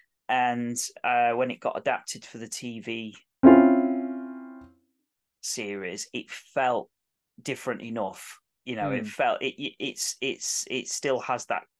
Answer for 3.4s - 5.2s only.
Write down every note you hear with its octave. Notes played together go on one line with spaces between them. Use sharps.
C4 C#4 E4 F4